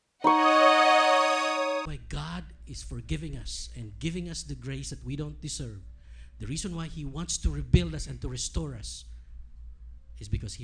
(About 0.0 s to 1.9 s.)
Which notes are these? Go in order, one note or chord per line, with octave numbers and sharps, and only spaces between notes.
D#4 C#5 D#5 F#5 C#6 D#6